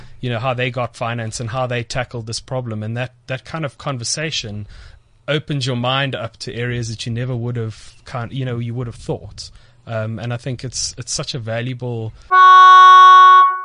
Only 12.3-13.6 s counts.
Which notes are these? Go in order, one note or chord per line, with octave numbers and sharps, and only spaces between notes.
F#4